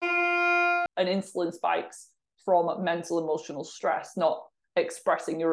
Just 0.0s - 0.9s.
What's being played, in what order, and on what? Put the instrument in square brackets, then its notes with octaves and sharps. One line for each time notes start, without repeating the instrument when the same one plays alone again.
[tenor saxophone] F4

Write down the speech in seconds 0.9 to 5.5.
and insulin spikes from mental emotional stress, not expressing your